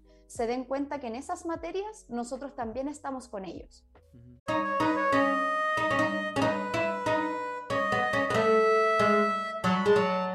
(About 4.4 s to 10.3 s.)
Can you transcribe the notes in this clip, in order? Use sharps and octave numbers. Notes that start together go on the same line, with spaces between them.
D#4 C#5
C#5
D#4 B4
C#5
C#4 D#5
D#4
C#4
D#4
C#4
D#4 B4
E4
D#4
C#4 D#5
B3
C#4
B3 D#5
A3 E5
G#3
F#3 A5
B5
G#3 A5
F#3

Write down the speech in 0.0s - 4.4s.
se den cuenta que en esas materias nosotros también estamos con ellos.